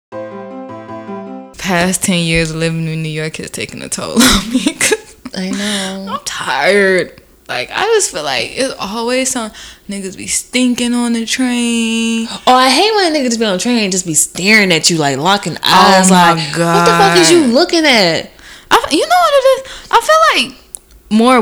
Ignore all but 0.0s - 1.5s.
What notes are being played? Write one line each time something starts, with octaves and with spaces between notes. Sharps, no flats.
A2 C5
G3
C4
A2
A2
G3
C4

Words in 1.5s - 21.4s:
past 10 years living in New York has taken a toll on me. I know. I'm tired. Like I just feel like it's always some niggas be stinking on the train. Oh, I hate when niggas be on the train and just be staring at you like locking oh eyes. my like, what the fuck is you looking at? I, you know what it is? I feel like more